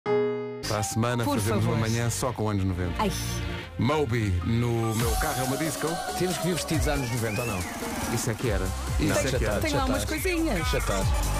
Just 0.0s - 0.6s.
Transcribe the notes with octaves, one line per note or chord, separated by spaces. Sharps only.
B2 G#4